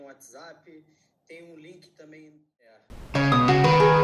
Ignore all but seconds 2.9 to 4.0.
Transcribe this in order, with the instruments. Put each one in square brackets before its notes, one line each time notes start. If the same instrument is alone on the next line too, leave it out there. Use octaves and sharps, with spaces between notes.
[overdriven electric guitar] C#3 [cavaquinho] C#5
[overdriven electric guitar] B2 [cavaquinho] D#6
[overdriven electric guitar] C#3 [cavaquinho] F#4
[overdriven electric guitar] D#3 [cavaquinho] B4
[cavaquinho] G#4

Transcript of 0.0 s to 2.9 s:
o WhatsApp, tem um link também. É,